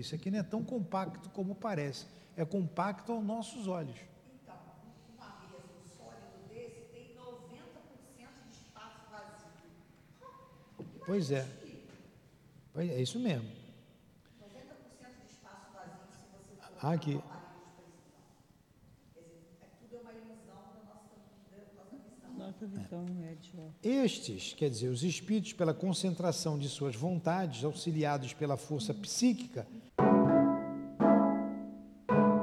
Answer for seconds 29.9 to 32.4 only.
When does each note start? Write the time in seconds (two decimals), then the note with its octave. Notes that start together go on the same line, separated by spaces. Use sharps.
29.98 C#3 F#3 G#3 A3 F#4 B4
30.25 C#3 E4
31.00 G#3 A#3 C#4 D4 E4
32.09 D3 G#3 A3 B4